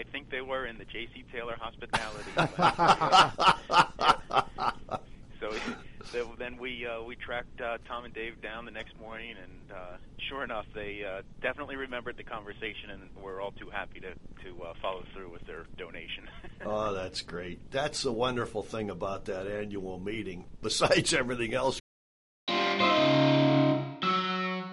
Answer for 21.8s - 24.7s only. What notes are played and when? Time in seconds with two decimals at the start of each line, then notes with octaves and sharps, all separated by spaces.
22.49 G3 F4
22.80 D#4 F4 C5 D#5 E5
22.97 C#3
24.03 F#3 E6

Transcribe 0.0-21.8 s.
think they were in the J.C. Taylor hospitality. so, so then we uh, we tracked uh, Tom and Dave down the next morning, and uh, sure enough, they uh, definitely remembered the conversation, and were all too happy to to uh, follow through with their donation. oh, that's great! That's the wonderful thing about that annual meeting. Besides everything else